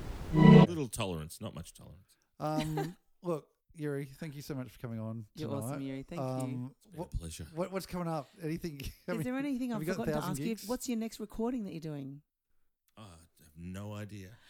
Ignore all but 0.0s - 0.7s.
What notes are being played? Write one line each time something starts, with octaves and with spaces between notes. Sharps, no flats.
D#3 F#3 A3 B5